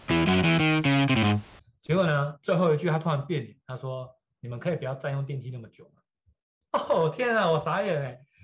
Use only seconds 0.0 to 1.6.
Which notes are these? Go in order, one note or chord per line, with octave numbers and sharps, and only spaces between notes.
E2 E3
F#2 F#3
E2 E3
D#3
C#3
C3
A2
G#2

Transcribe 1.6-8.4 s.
结果呢，最后一句他突然变脸，他说，你们可以不要占用电梯那么久吗？哦天啊，我傻眼哎！